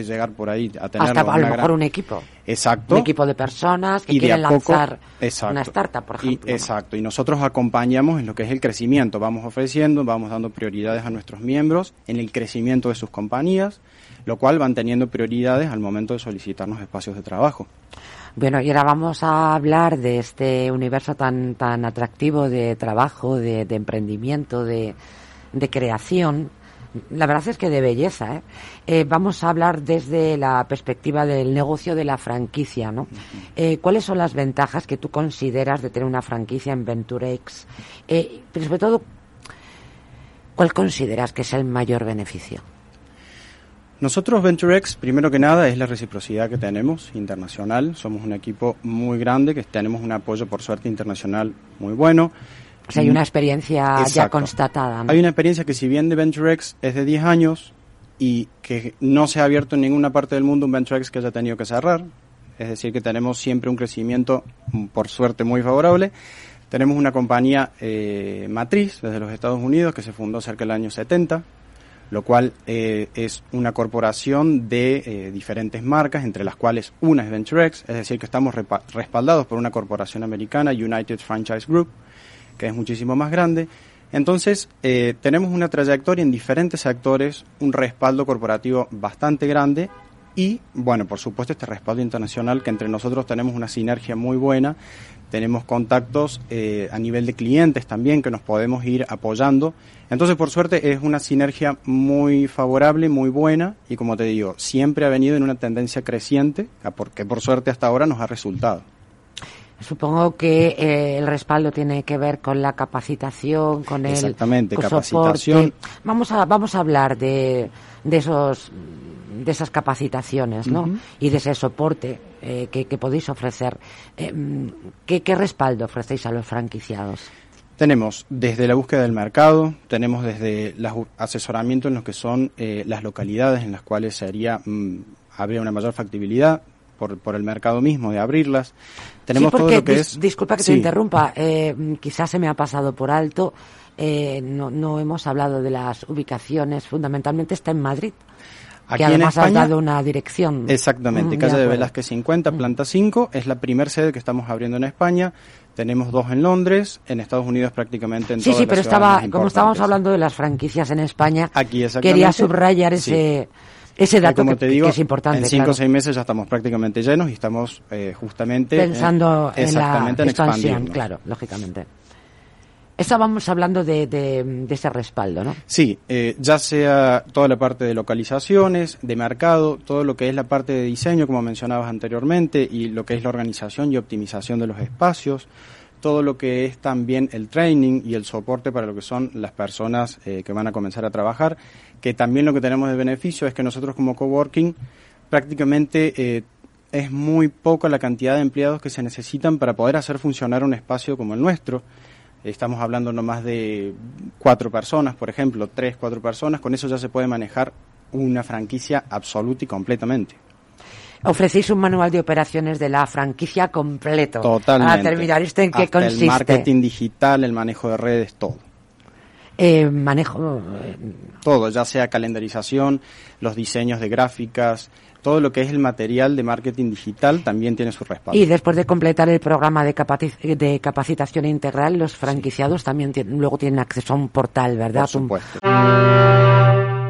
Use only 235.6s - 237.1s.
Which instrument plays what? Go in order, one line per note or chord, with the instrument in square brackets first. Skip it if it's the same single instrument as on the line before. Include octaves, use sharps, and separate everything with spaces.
[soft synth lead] B2 [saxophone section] G3